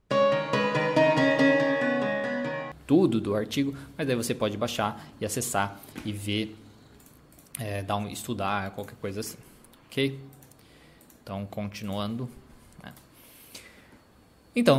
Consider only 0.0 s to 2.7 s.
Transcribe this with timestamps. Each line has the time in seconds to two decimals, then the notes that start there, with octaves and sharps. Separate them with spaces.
0.11 G#3 C#5
0.32 D#3
0.53 G#3 B4
0.75 D#3 B4
0.96 D#3 D#4
1.16 D#3 C#4
1.39 D#3 C#4
1.60 D#3
1.81 B3
2.01 G#3
2.24 B3
2.44 D#3